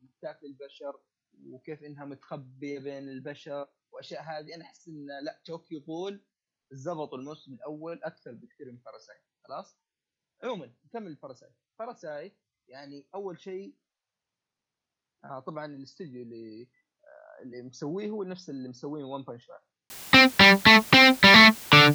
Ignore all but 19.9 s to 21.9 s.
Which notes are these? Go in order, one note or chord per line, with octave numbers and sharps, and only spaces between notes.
C4
G3
A3
C4
G3
A3
D3